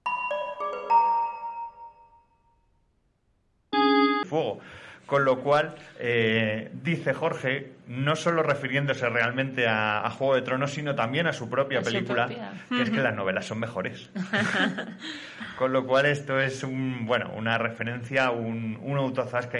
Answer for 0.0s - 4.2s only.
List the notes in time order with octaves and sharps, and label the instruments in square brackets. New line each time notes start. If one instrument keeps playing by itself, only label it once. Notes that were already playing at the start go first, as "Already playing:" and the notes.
[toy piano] B5
D5
G#4
B4
A#5
[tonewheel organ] C#4 D4 [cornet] G#4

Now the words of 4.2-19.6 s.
Fuego. Con lo cual, eh, dice Jorge, no solo refiriéndose realmente a, a Juego de Tronos, sino también a su propia A su película, propia. que es que las novelas son mejores. Con lo cual esto es un, bueno, una referencia, un, un autozasca